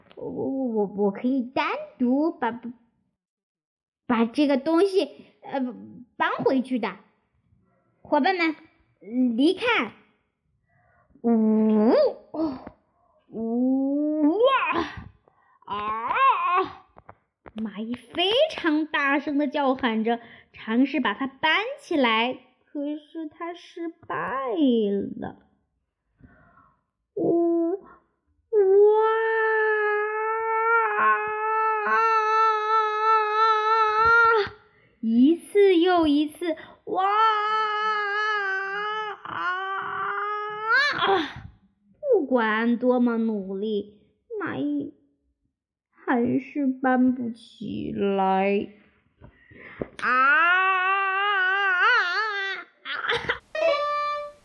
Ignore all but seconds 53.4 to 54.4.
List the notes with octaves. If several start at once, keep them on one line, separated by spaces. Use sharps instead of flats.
D#5
E5
D5